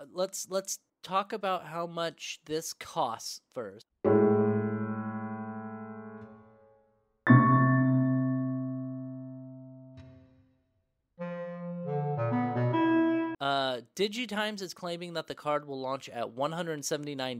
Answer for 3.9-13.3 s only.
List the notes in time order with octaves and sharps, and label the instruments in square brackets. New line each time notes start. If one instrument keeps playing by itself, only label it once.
[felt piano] A2 G#3
[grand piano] C3 C#6 A6
[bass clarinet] F3
D3
A#2
B3
B2
E4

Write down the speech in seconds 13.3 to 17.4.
Uh, DigiTimes is claiming that the card will launch at one hundred and seventy nine